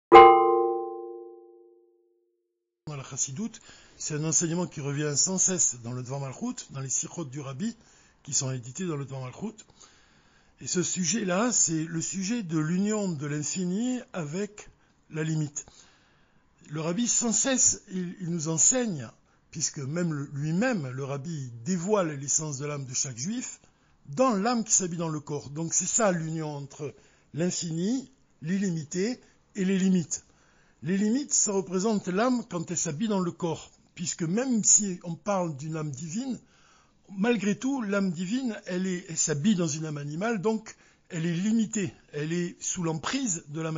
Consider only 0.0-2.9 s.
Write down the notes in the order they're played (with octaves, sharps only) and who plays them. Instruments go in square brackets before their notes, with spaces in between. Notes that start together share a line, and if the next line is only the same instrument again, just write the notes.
[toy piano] F4 F#4 A4 A#4 G5 C6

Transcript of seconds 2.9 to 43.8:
dans la chassidoute. C'est un enseignement qui revient sans cesse dans le Dvar Malchut, dans les sirotes du Rabbi, qui sont édités dans le Dvar Malchut. Et ce sujet-là, c'est le sujet de l'union de l'infini avec la limite. Le Rabbi, sans cesse, il, nous enseigne, puisque même lui-même, le Rabbi, dévoile l'essence de l'âme de chaque juif, dans l'âme qui s'habille dans le corps. Donc c'est ça l'union entre l'infini l'illimité et les limites. Les limites, ça représente l'âme quand elle s'habille dans le corps, puisque même si on parle d'une âme divine, malgré tout, l'âme divine, elle, s'habille dans une âme animale, donc elle est limitée, elle est sous l'emprise de l'âme